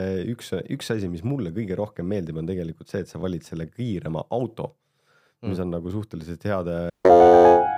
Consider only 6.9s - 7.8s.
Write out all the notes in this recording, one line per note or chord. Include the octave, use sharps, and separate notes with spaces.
F#2
F2 F5
F#5
G5
G#5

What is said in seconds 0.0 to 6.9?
üks, üks asi, mis mulle kõige rohkem meeldib, on tegelikult see, et sa valid selle kiirema auto mis mm. on nagu suhteliselt heade